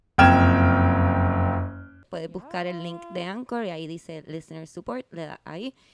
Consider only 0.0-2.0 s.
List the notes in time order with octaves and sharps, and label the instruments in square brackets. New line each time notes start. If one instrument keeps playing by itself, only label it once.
[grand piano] F#1 F2 G5 F6 G#6 E7